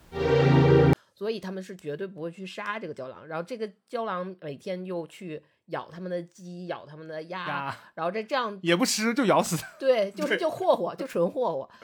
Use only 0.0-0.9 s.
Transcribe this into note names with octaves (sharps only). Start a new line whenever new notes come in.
E2 C#3 E3 G4 A#4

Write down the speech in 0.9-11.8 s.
所以他们是绝对不会去杀这个胶囊。然后这个胶囊每天又去。咬他们的鸡，咬他们的鸭，然后这这样也不吃就咬死。对，就 是就霍霍，就纯霍霍。